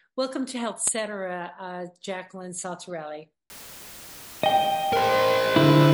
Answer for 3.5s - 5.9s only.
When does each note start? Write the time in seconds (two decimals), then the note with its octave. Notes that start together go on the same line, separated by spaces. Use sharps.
4.43 D#5 G5
4.93 A#4 C5
5.56 D3 E4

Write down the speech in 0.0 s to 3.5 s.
Welcome to Healthcetera, uh, Jacqueline Saltarelli.